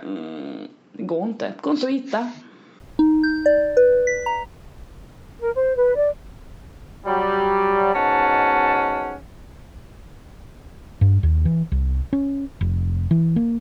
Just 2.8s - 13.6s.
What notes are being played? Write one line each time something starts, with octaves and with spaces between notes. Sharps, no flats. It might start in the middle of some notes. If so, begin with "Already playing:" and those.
D#4
G6
D5
B4
B6
A#5
A#4
C5
B4
D5
F#3 G3
G#2 B2 C#4 F#5 A5
G2
D#2
E3
C2
C#4
F1
E3
A#3